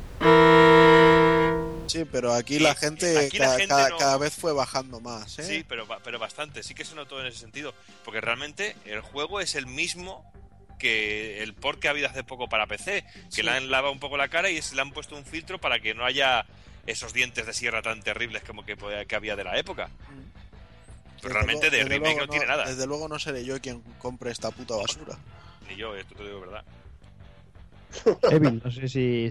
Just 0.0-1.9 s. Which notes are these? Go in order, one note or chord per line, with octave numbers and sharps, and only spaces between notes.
E3 A#4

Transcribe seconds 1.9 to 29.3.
Sí, pero aquí Y la gente, aquí la cada, gente cada- no- cada vez fue bajando más. ¿eh? Sí, pero, pero bastante. Sí que se notó en ese sentido. Porque realmente el juego es el mismo que el port que ha habido hace poco para PC. Que Sí. le han lavado un poco la cara y le han puesto un filtro para que no haya esos dientes de sierra tan terribles como que, podía- que había de la época. Pero Desde realmente luego- de remake luego no tiene nada. Desde luego no seré yo quien compre esta puta basura. Ni yo, esto te digo verdad. Evil, no sé si,